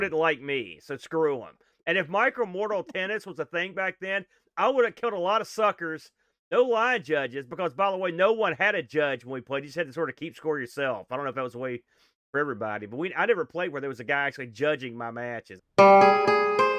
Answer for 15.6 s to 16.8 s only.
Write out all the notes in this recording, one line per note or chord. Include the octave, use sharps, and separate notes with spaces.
G3
G#4
G#4
C5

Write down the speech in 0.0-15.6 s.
didn't like me. So screw them. And if micro mortal tennis was a thing back then, I would have killed a lot of suckers. No line judges, because by the way, no one had a judge when we played. You just had to sort of keep score yourself. I don't know if that was the way for everybody. But we I never played where there was a guy actually judging my matches.